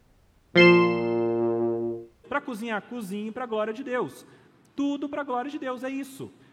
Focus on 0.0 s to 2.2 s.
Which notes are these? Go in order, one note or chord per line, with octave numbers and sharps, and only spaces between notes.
A#2 F3 C6 E7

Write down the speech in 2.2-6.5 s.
Para cozinhar, cozinhe para a glória de Deus. Tudo para a glória de Deus, é isso.